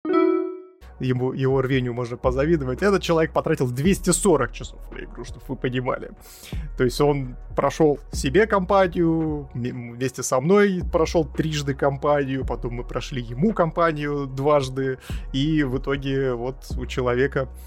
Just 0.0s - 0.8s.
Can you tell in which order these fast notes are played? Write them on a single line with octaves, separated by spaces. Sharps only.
D#4 F#4 E4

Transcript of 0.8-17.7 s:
ему, его рвению можно позавидовать. Этот человек потратил 240 часов на игру, чтобы вы понимали. То есть он прошел себе компанию, вместе со мной прошел трижды компанию, потом мы прошли ему компанию дважды, и в итоге вот у человека,